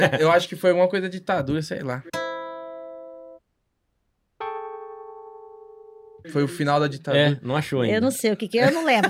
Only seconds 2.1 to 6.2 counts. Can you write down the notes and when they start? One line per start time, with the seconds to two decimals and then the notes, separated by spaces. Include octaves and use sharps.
2.13 E4 C5
4.40 G#4 A4 G5 A5 C#6